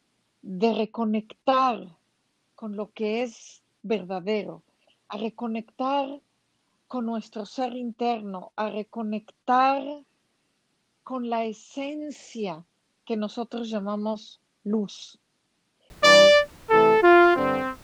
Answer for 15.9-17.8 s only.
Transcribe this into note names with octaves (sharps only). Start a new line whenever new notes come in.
G2 E3 G3 D5
C3 E3 A3 A4
F4
G2 D3 G3 C4